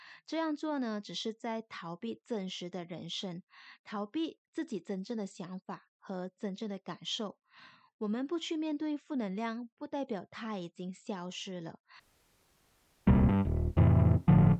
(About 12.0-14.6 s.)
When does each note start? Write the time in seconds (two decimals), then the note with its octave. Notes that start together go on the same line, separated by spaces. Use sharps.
13.07 D1 C2 A#2 G3
13.29 G2
13.45 D#1
13.77 F2 A2 C3 E3
14.28 G1 A2 D3 F3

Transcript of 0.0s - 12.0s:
这样做呢，只是在逃避真实的人生，逃避自己真正的想法和真正的感受。我们不去面对负能量，不代表它已经消失了，